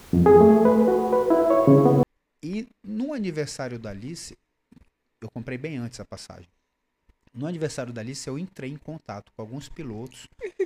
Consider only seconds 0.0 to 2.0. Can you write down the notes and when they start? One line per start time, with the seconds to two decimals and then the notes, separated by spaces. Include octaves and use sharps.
0.13 F2
0.26 G#4
0.41 A3
0.65 B4
0.88 F#4
1.13 B4
1.30 E4
1.50 C#5
1.67 C#3
1.86 B3